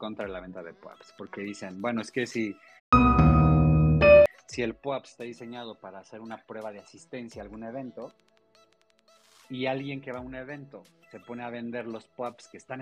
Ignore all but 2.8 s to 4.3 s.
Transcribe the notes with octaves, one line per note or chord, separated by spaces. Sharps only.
C2 A#2 B3 D#6
D#2
D5 D#7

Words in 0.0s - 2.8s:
contra de la venta de POAPs, porque dicen, bueno, es que si